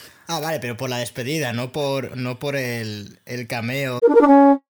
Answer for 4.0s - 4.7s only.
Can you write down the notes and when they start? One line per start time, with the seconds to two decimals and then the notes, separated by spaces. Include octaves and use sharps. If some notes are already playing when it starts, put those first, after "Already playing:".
4.02 A#4
4.08 D4
4.14 A#4
4.20 D4
4.27 C#4